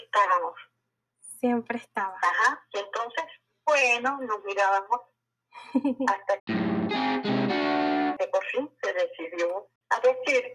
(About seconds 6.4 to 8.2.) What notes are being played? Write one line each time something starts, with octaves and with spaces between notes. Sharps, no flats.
F#2 A2
C4 G#4
C3 G#3
D4 F#4